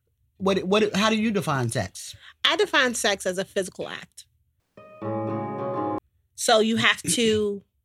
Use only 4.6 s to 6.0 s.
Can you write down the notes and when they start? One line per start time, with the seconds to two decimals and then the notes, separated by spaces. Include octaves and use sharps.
4.77 D#5
5.02 A2 G#3
5.27 C#3 F#3 G#3 C#5
5.58 B2 C#4 F4 G#4
5.74 G#2 G#3 F4